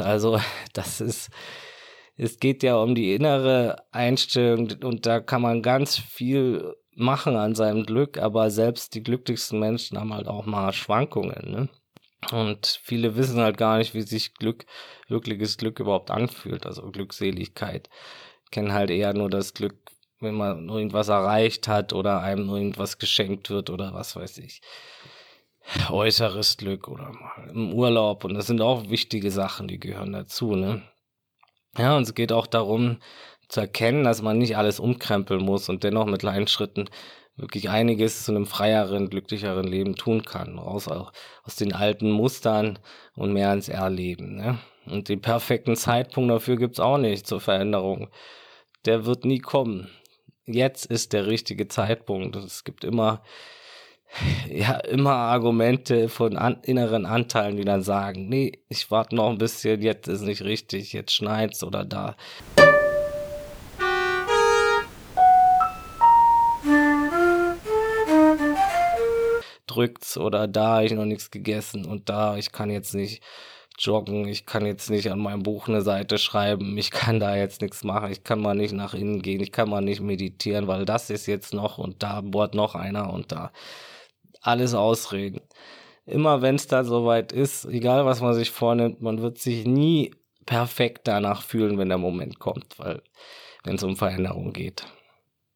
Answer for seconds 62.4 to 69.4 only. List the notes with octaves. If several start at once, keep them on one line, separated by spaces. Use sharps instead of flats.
D5
F#4 G4
G#4 A#4
F#5
E6
A#5
D4
F4
A4
D#4
D4
G5
F5
A#4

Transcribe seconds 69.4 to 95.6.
drückt's oder da ich noch nichts gegessen und da ich kann jetzt nicht joggen, ich kann jetzt nicht an meinem Buch eine Seite schreiben, ich kann da jetzt nichts machen, ich kann mal nicht nach innen gehen, ich kann mal nicht meditieren, weil das ist jetzt noch und da bohrt noch einer und da alles ausreden. Immer wenn es da soweit ist, egal was man sich vornimmt, man wird sich nie perfekt danach fühlen, wenn der Moment kommt, weil wenn es um Veränderung geht.